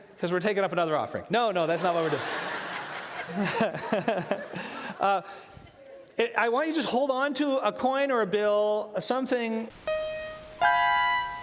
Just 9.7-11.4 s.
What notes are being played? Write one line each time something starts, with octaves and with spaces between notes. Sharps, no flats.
D#5
F5 G#5 B5 G6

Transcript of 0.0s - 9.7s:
Because we're taking up another offering. No, no, that's not what we're doing. uh, it, I want you to just hold on to a coin or a bill, something